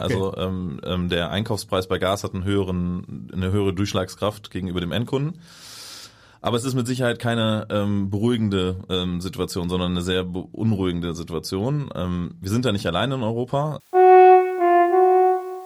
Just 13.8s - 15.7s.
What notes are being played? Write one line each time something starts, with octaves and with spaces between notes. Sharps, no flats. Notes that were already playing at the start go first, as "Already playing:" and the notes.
F#4
F4
F#4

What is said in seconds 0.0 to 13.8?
Also ähm, ähm, der Einkaufspreis bei Gas hat einen höheren, eine höhere Durchschlagskraft gegenüber dem Endkunden. Aber es ist mit Sicherheit keine ähm, beruhigende ähm, Situation, sondern eine sehr beunruhigende Situation. Ähm, wir sind ja nicht alleine in Europa.